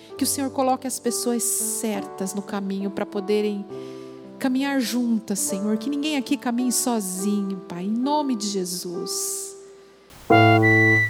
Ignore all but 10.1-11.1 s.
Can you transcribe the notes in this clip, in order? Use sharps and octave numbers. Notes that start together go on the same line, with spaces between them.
A2 F5
B6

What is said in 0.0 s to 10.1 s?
que o Senhor coloque as pessoas certas no caminho para poderem caminhar juntas, Senhor. Que ninguém aqui caminhe sozinho, Pai, em nome de Jesus